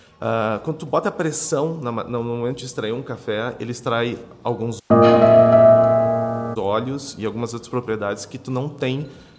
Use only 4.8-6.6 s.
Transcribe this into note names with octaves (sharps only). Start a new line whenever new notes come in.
A#2 D#5
D#5
E5
E5